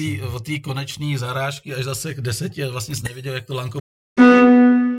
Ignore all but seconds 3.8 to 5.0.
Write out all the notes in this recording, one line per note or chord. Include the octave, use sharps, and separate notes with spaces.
B3